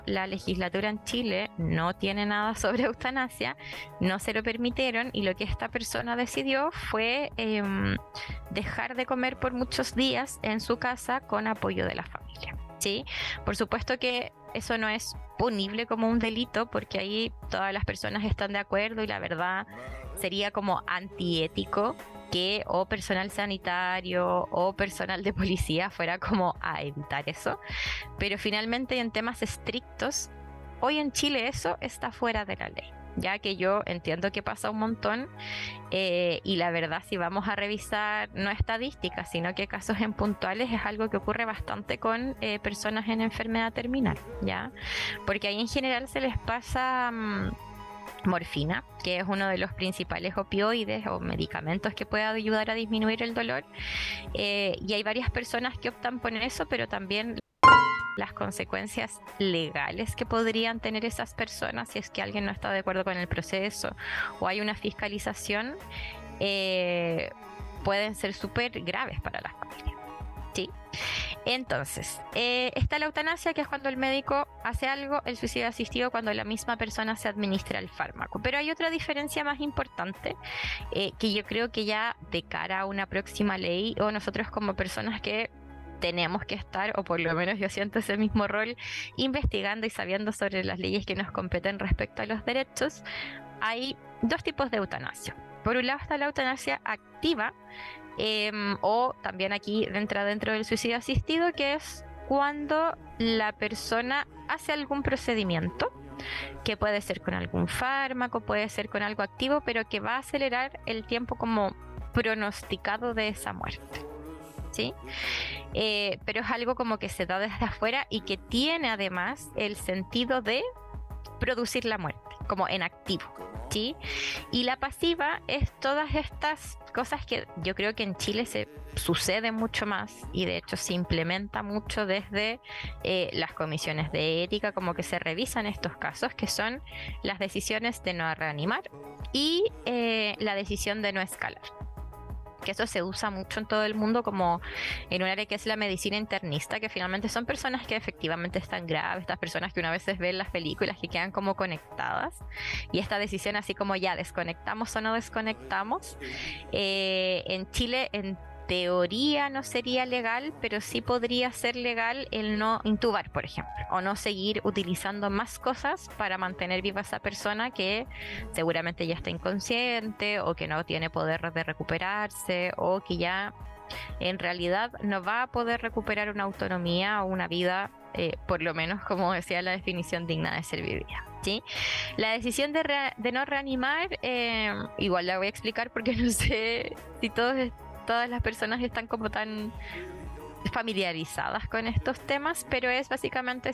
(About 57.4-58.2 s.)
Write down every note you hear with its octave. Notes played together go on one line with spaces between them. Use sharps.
B5 C6 F6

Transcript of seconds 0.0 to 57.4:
la legislatura en Chile no tiene nada sobre eutanasia, no se lo permitieron y lo que esta persona decidió fue em, dejar de comer por muchos días en su casa con apoyo de la familia. ¿Sí? Por supuesto que eso no es punible como un delito porque ahí todas las personas están de acuerdo y la verdad sería como antiético que o personal sanitario o personal de policía fuera como a evitar eso. Pero finalmente en temas estrictos, hoy en Chile eso está fuera de la ley ya que yo entiendo que pasa un montón eh, y la verdad si vamos a revisar no estadísticas, sino que casos en puntuales es algo que ocurre bastante con eh, personas en enfermedad terminal, ¿ya? Porque ahí en general se les pasa... Mm, morfina, que es uno de los principales opioides o medicamentos que puede ayudar a disminuir el dolor. Eh, y hay varias personas que optan por eso, pero también